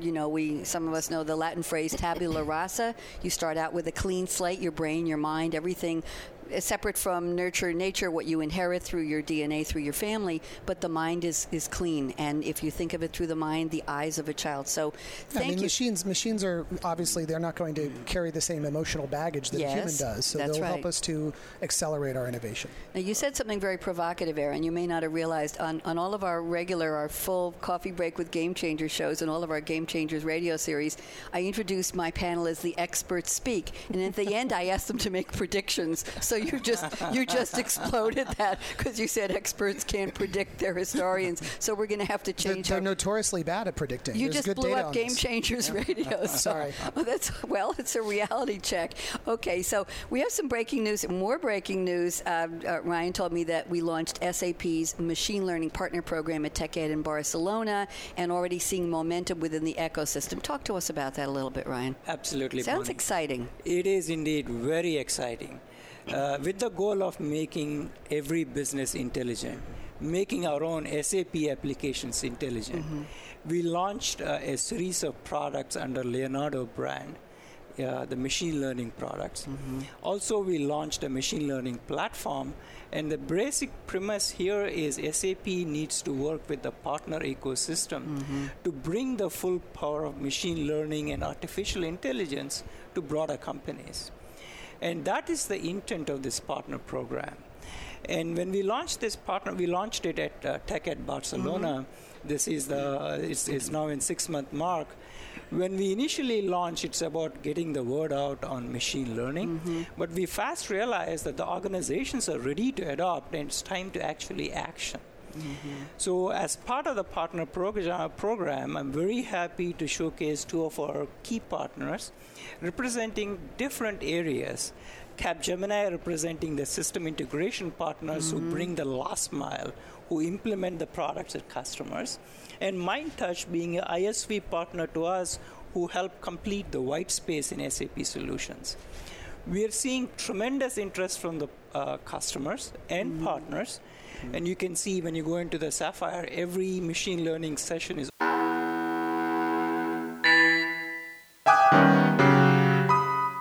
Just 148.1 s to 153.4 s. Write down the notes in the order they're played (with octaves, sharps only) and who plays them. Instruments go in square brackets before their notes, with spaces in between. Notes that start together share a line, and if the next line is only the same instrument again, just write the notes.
[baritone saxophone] E2
[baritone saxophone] E3 [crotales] A6 B6
[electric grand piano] E5 G5 G#5 D6 D#6 F#6
D#3 G3 B3 C#4
C#3 F#3 G4 F#6 C7
B5 D#6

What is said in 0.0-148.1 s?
You know, we some of us know the Latin phrase tabula rasa. You start out with a clean slate, your brain, your mind, everything separate from nurture nature, what you inherit through your DNA, through your family, but the mind is, is clean. And if you think of it through the mind, the eyes of a child. So thank I mean, you. Machines, machines are obviously, they're not going to carry the same emotional baggage that yes, a human does. So they'll right. help us to accelerate our innovation. Now, you said something very provocative, Aaron. You may not have realized on, on all of our regular, our full coffee break with Game Changers shows and all of our Game Changers radio series, I introduced my panel as the experts speak. And at the end, I asked them to make predictions. So you just you just exploded that because you said experts can't predict their historians. So we're going to have to change. They're, they're notoriously bad at predicting. You There's just blew up Game Changers yeah. Radio. Sorry. Well, that's well, it's a reality check. Okay, so we have some breaking news. More breaking news. Uh, uh, Ryan told me that we launched SAP's machine learning partner program at TechEd in Barcelona, and already seeing momentum within the ecosystem. Talk to us about that a little bit, Ryan. Absolutely. Sounds Bonnie. exciting. It is indeed very exciting uh, with the goal of making every business intelligent, making our own SAP applications intelligent. Mm-hmm. We launched uh, a series of products under Leonardo brand. Uh, the machine learning products. Mm-hmm. Also, we launched a machine learning platform, and the basic premise here is SAP needs to work with the partner ecosystem mm-hmm. to bring the full power of machine learning and artificial intelligence to broader companies. And that is the intent of this partner program. And when we launched this partner, we launched it at uh, TechEd Barcelona. Mm-hmm. This is the it's, it's now in six month mark. When we initially launched, it's about getting the word out on machine learning. Mm-hmm. But we fast realized that the organizations are ready to adopt, and it's time to actually action. Mm-hmm. So, as part of the partner program, I'm very happy to showcase two of our key partners representing different areas. Capgemini representing the system integration partners mm-hmm. who bring the last mile, who implement the products at customers, and MindTouch being an ISV partner to us who help complete the white space in SAP solutions. We are seeing tremendous interest from the uh, customers and mm-hmm. partners Mm-hmm. And you can see when you go into the Sapphire, every machine learning session is